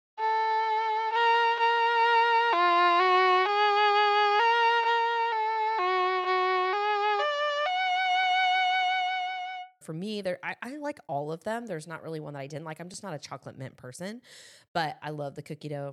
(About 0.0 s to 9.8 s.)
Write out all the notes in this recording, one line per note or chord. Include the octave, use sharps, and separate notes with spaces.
A4
A#4
A#4
F4
F#4
G#4
A#4
A#4
A4
F#4
F#4
G#4
D5
F#5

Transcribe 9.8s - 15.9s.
For me, there I, I like all of them. There's not really one that I didn't like. I'm just not a chocolate mint person, but I love the cookie dough.